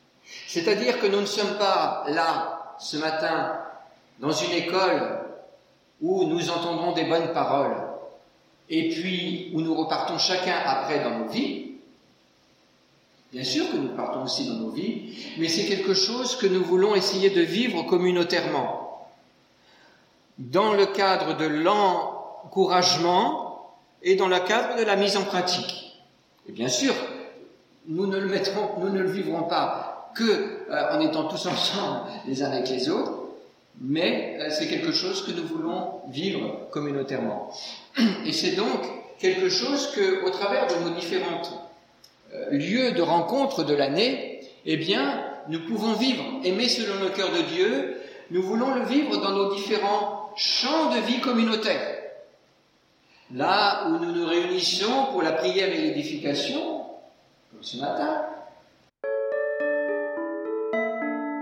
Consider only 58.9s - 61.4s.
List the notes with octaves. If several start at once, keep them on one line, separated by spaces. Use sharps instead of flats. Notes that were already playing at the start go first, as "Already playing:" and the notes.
A4 C#5
A4 D5
D4 D5
G#4
E4
A4
A#3 E5
D4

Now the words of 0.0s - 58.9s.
C'est-à-dire que nous ne sommes pas là ce matin dans une école où nous entendrons des bonnes paroles et puis où nous repartons chacun après dans nos vies. Bien sûr que nous partons aussi dans nos vies, mais c'est quelque chose que nous voulons essayer de vivre communautairement. Dans le cadre de l'encouragement et dans le cadre de la mise en pratique. Et bien sûr, nous ne le nous ne le vivrons pas que euh, en étant tous ensemble les uns avec les autres, mais euh, c'est quelque chose que nous voulons vivre communautairement. Et c'est donc quelque chose que, au travers de nos différents euh, lieux de rencontre de l'année, eh bien, nous pouvons vivre, aimer selon le cœur de Dieu. Nous voulons le vivre dans nos différents champs de vie communautaire. Là où nous nous réunissons pour la prière et l'édification, comme ce matin,